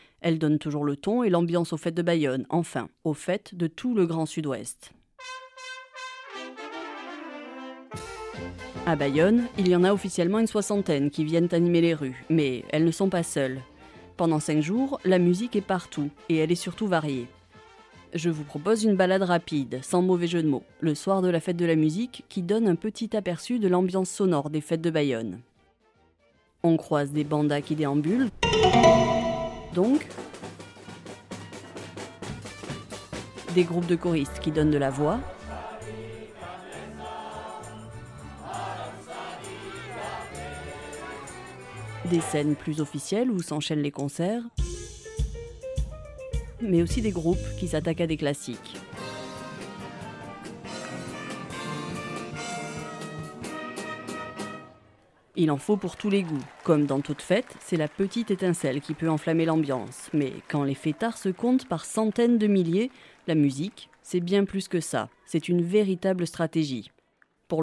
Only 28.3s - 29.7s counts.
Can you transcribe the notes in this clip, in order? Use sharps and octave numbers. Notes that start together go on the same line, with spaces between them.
A#4
A4
F#4
A#3
E4